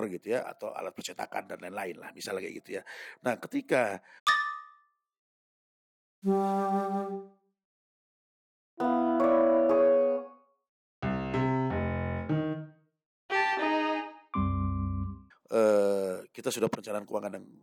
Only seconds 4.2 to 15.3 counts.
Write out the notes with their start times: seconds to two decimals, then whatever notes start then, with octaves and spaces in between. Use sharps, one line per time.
4.27 D6 D#6 A6 A#6
6.24 G3
8.80 B3 E4 F5
9.20 C#5 D5
9.69 G#4 C#5
11.03 C2
11.34 C3
11.70 F1
12.29 D#3
13.30 G4 A5
13.59 D#4 G#4
14.34 C2 F#2 G3 C4 C6 D6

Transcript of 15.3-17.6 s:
uh, kita sudah perencanaan keuangan yang